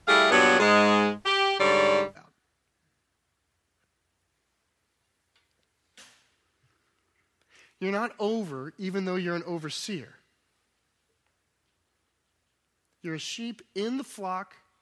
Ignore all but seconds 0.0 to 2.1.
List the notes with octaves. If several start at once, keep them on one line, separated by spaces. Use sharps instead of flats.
G3 A3 E4 G#4 F5
G2 A#2 F#3 B3
G#2 G#3
G4
G#2 D3 G3 C#5 D5